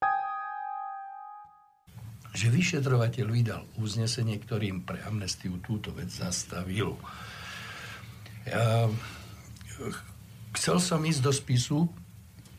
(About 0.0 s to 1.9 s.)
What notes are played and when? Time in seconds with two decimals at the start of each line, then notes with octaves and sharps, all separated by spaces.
0.02 G5 G#5 D#6 G#6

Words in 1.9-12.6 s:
že vyšetrovateľ vydal uznesenie, ktorým pre amnestiu túto vec zastavil. Ja, chcel som ísť do spisu